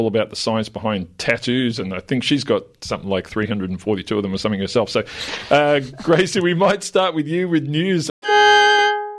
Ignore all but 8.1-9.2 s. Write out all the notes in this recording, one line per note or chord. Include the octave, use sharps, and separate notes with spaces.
G#4 G6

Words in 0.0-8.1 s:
all about the science behind tattoos, and I think she's got something like 342 of them or something herself. So, uh, Gracie, we might start with you with news.